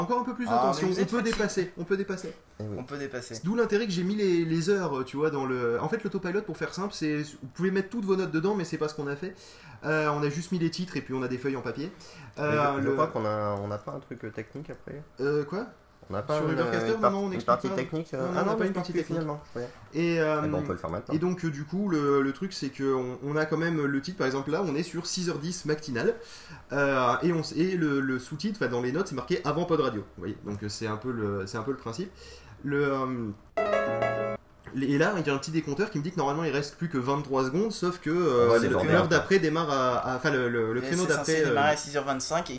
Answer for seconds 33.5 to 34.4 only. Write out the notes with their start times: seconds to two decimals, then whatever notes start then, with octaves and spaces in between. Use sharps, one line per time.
33.57 G#3 E5
33.66 D#5
33.72 C#5 E5
33.87 A#2
34.02 C#5 E5
34.17 G#3